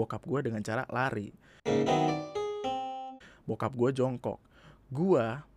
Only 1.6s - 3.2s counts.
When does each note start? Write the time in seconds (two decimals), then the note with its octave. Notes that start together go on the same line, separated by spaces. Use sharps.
1.66 G#2 C#3 A#3
1.86 D#3 F#3 B3 C4 D#4 E4
2.08 D5
2.35 G#4
2.64 C4